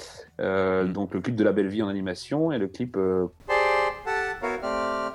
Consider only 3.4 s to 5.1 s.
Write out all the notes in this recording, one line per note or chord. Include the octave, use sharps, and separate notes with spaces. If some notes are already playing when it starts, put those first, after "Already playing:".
G4 G#4 C5 D5 A5 C6
G4 A4 F#5 A5
B3 E4 F#4 A#4 C#5 F5
A3 C4 G4 D5 F6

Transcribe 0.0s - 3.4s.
Mm. Donc le clip de La Belle Vie en animation et le clip